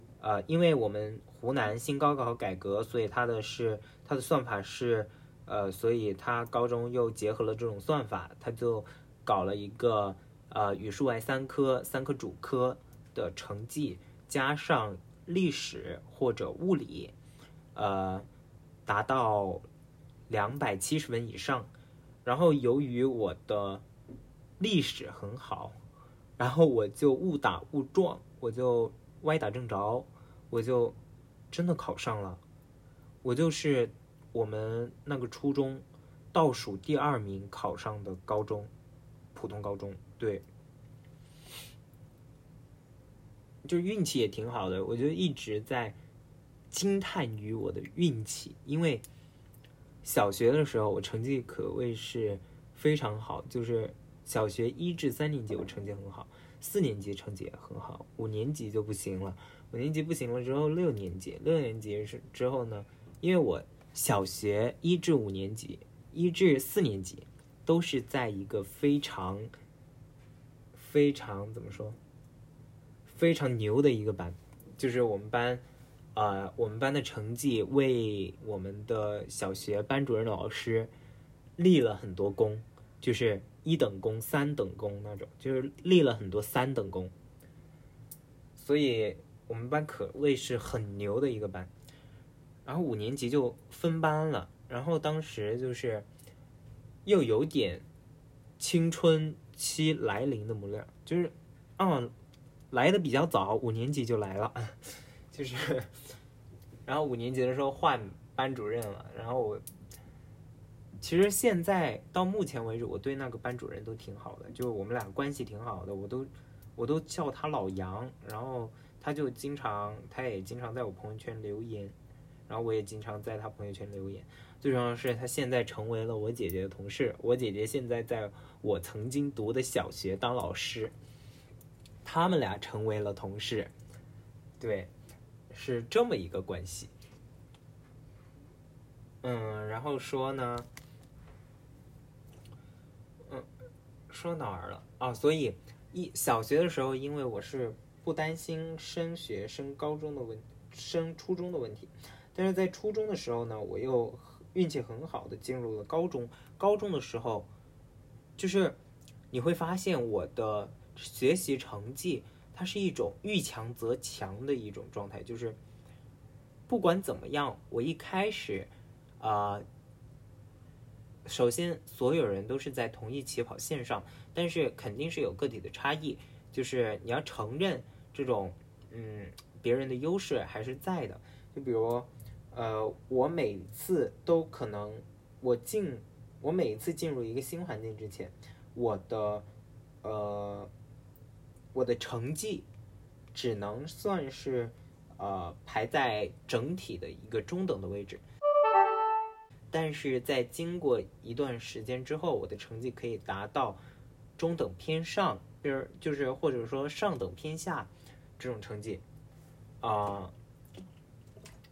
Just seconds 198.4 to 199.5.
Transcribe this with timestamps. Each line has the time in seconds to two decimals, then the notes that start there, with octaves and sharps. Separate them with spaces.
198.43 D5
198.53 D5
198.64 A4
198.74 G4
198.84 A4